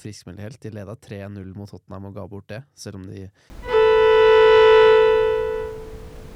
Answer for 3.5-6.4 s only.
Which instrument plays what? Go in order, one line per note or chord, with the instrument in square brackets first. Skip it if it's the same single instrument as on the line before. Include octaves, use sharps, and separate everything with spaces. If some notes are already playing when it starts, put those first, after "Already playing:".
[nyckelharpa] A4 B4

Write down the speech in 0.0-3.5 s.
friskmelde helt. De leda 3-0 mot Tottenham og ga bort det, selv om de,